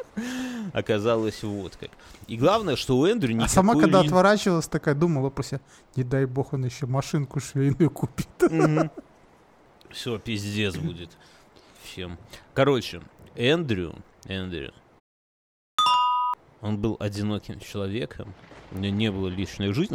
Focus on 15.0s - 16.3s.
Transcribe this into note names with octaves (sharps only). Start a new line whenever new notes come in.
D#6
B5
D#6